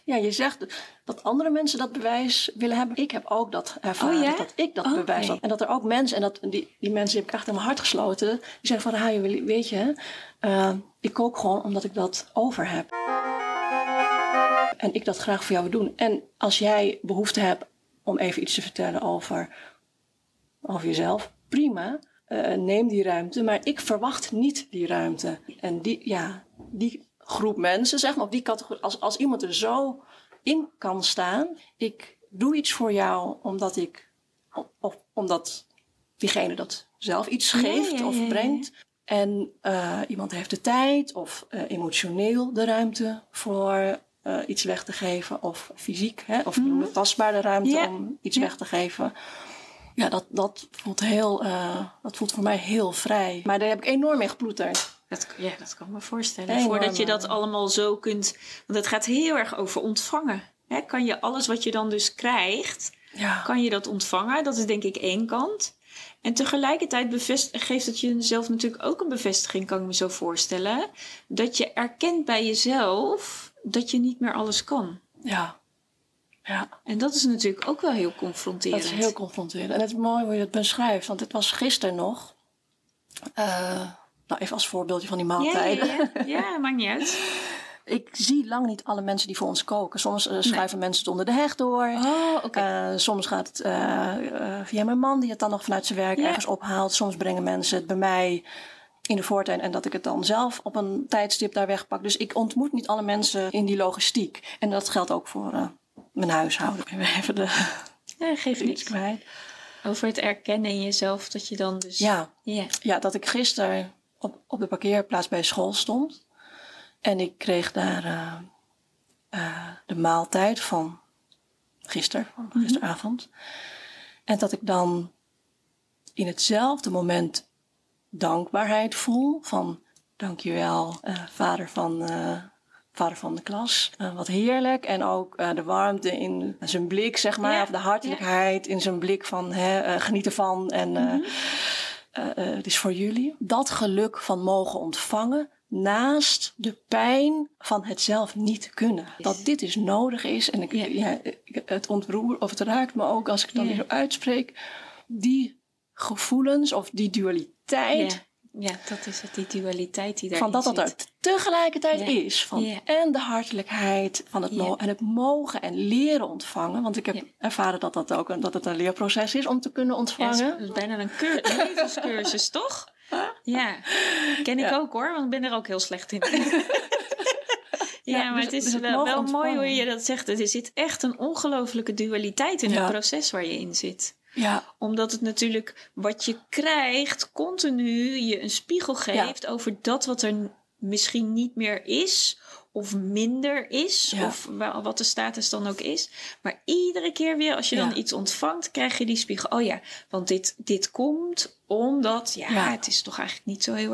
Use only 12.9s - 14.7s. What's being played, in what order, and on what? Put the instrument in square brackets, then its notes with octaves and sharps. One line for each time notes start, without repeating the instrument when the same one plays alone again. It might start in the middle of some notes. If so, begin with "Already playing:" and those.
[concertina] F4 A#4
C4 G#4
C4 A#4
G#4 F#5
F4
G#5
C4
C4 F#5
G#4 G#5
F#5
F4
C4 D#5
C4
F5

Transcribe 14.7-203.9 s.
En ik dat graag voor jou wil doen. En als jij behoefte hebt om even iets te vertellen over, over jezelf, prima. Uh, neem die ruimte, maar ik verwacht niet die ruimte. En die, ja, die groep mensen, zeg maar, op die categorie, als, als iemand er zo in kan staan, ik doe iets voor jou omdat ik, of omdat diegene dat zelf iets geeft ja, ja, ja, of brengt. En uh, iemand heeft de tijd of uh, emotioneel de ruimte voor uh, iets weg te geven. Of fysiek, hè, of mm -hmm. tastbaar de ruimte om iets weg te geven. Ja, dat, dat voelt heel, dat voelt voor mij heel vrij. Maar daar heb ik enorm mee geploeterd. Dat, ja, dat kan ik me voorstellen. Voordat je dat allemaal zo kunt. Want het gaat heel erg over ontvangen. Hè? Kan je alles wat je dan dus krijgt, ja. kan je dat ontvangen? Dat is denk ik één kant. En tegelijkertijd bevest, geeft het jezelf natuurlijk ook een bevestiging, kan ik me zo voorstellen. Dat je erkent bij jezelf dat je niet meer alles kan. Ja. Ja. En dat is natuurlijk ook wel heel confronterend. Dat is heel confronterend. En het is mooi hoe je het beschrijft, want het was gisteren nog. Uh, nou, even als voorbeeldje van die maaltijden. Ja, ja, ja. maakt niet uit. Ik zie lang niet alle mensen die voor ons koken. Soms uh, schuiven nee. mensen het onder de heg door. Oh, okay. uh, soms gaat het uh, via mijn man die het dan nog vanuit zijn werk ergens ophaalt. Soms brengen mensen het bij mij in de voortuin en dat ik het dan zelf op een tijdstip daar wegpak. Dus ik ontmoet niet alle mensen in die logistiek. En dat geldt ook voor mijn huishouden. Ik ben even de ja, geef iets kwijt. Over het erkennen in jezelf dat je dan dus... Ja, ja. ja dat ik gisteren op, op de parkeerplaats bij school stond. En ik kreeg daar uh, uh, de maaltijd van gisteren, van mhm. gisteravond. En dat ik dan in hetzelfde moment dankbaarheid voel van dankjewel uh, vader van, vader van de klas. Wat heerlijk. En ook de warmte in zijn blik, zeg maar. Of de hartelijkheid in zijn blik van hè, geniet ervan en mm het is voor jullie. Dat geluk van mogen ontvangen naast de pijn van het zelf niet kunnen. Dat dit is dus nodig is. En ik, ja. het ontroer of het raakt me ook als ik het dan weer zo uitspreek. Die gevoelens of die dualiteit. Ja, dat is het, die dualiteit die daar Van dat dat er tegelijkertijd is. Van En de hartelijkheid van het, en het mogen en leren ontvangen. Want ik heb ervaren dat, dat, ook een, dat het een leerproces is om te kunnen ontvangen. het is bijna een levenscursus, toch? Ja, ken ik ook hoor, want ik ben er ook heel slecht in. Ja, maar dus het is dus wel, wel mooi hoe je dat zegt. Er zit echt een ongelofelijke dualiteit in het proces waar je in zit. Ja. Omdat het natuurlijk wat je krijgt continu je een spiegel geeft over dat wat er misschien niet meer is of minder is, of wat de status dan ook is. Maar iedere keer weer als je dan iets ontvangt, krijg je die spiegel. Oh ja, want dit, dit komt omdat, ja, het is toch eigenlijk niet zo heel